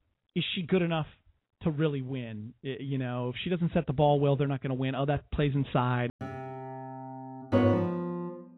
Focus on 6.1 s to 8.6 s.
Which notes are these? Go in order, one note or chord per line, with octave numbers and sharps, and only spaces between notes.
C3
G#2 B3 F4 A#4 C#5
F3